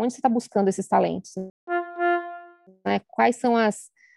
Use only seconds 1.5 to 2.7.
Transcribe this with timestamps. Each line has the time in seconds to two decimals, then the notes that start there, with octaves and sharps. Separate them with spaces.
1.69 F4
1.98 F4